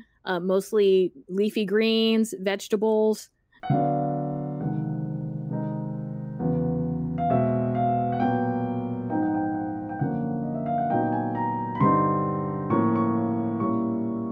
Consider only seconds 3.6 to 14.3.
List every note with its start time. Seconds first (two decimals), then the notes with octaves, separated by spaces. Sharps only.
3.63 F#5
3.70 D3 F#3 B3 D4 F5
4.60 F2 C3 D#3 G#3 F#5
5.50 C3 D#3 G#3 C4 D#4
6.39 E2 C#3 F#3 B3
7.18 F5
7.30 B2 G#3 C4 E5
7.75 F5
8.12 F#5
8.20 A#2 F#3 B3 G5
9.10 G#2 F3 G#3 C4 D#4 G5
9.22 F#5
9.35 G5
9.54 F#5
9.89 G5
9.99 F#2 D3 F3 A#3 C#4 F#5
10.43 D#5
10.55 E5
10.66 F5
10.78 F#5
10.90 A#2 F#3 B3 D#4 G5
11.12 G#5
11.35 A#5
11.75 B5
11.80 G2 D3 G3 C4 D#4 C6
12.70 A2 F3 A#3 C#4 C#6
12.96 C#6
13.60 A#2 G3 A#3 C#4 E4 C#6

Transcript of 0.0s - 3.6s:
uh, mostly leafy greens, vegetables,